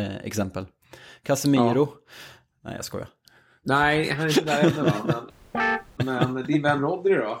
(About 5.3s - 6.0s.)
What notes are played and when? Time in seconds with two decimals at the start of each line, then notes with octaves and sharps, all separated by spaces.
5.55 A#3
5.57 G4
5.60 A4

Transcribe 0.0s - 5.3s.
exempel. Casemiro. Nej jag skojar. Nej, han är inte där ännu va?